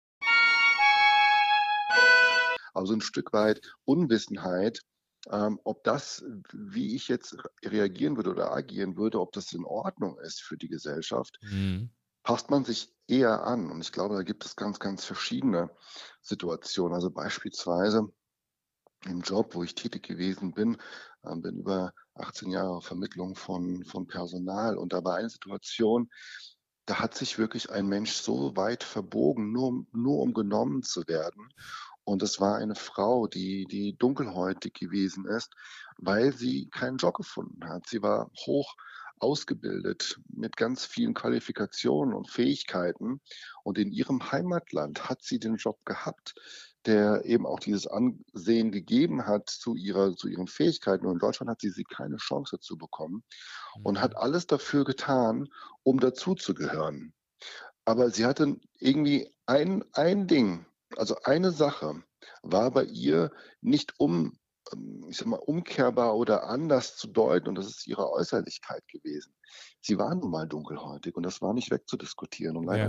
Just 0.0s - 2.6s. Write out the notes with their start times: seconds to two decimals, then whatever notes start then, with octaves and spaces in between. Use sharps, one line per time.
0.25 A#5 C#6 F6
0.78 G#5 E6
1.91 B4 E5 F#6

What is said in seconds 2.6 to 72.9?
aber so ein Stück weit Unwissenheit, ähm, ob das, wie ich jetzt reagieren würde oder agieren würde, ob das in Ordnung ist für die Gesellschaft, mhm. passt man sich eher an. Und ich glaube, da gibt es ganz, ganz verschiedene Situationen. Also beispielsweise im Job, wo ich tätig gewesen bin, äh, bin über 18 Jahre Vermittlung von, von Personal. Und da war eine Situation, da hat sich wirklich ein Mensch so weit verbogen, nur, nur um genommen zu werden. Und es war eine Frau, die, die dunkelhäutig gewesen ist, weil sie keinen Job gefunden hat. Sie war hoch ausgebildet mit ganz vielen Qualifikationen und Fähigkeiten. Und in ihrem Heimatland hat sie den Job gehabt der eben auch dieses Ansehen gegeben hat zu ihrer, zu ihren Fähigkeiten. Und in Deutschland hat sie, sie keine Chance zu bekommen und mhm. hat alles dafür getan, um dazuzugehören. Aber sie hatte irgendwie ein, ein Ding, also eine Sache war bei ihr nicht um ich sag mal, umkehrbar oder anders zu deuten und das ist ihre Äußerlichkeit gewesen. Sie war nun mal dunkelhäutig und das war nicht wegzudiskutieren und leider ja.